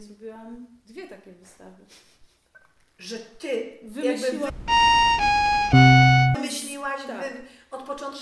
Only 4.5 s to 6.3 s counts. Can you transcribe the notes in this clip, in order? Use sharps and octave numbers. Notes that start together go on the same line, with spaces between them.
A#5
G#5
C3 F#5